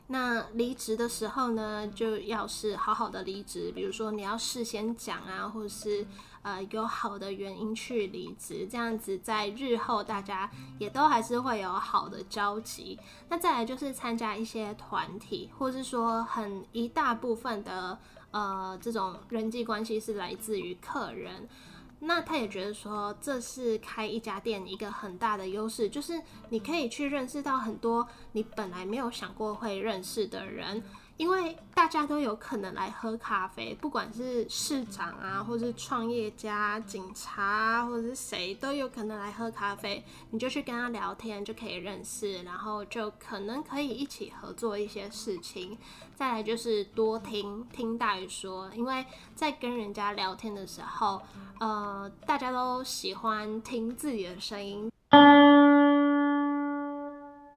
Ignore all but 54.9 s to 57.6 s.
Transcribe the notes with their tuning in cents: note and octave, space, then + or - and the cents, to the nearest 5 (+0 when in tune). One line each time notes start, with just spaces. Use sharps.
D4 -35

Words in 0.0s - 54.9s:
那离职的时候呢，就要是好好的离职，比如说你要事先讲啊，或者是。”呃，有好的原因去离职，这样子在日后大家也都还是会有好的交集。那再来就是参加一些团体，或是说很一大部分的呃这种人际关系是来自于客人。那他也觉得说这是开一家店一个很大的优势，就是你可以去认识到很多你本来没有想过会认识的人。因为大家都有可能来喝咖啡，不管是市长啊，或是创业家、警察，或者是谁都有可能来喝咖啡。你就去跟他聊天，就可以认识，然后就可能可以一起合作一些事情。再来就是多听，听大于说，因为在跟人家聊天的时候，呃，大家都喜欢听自己的声音。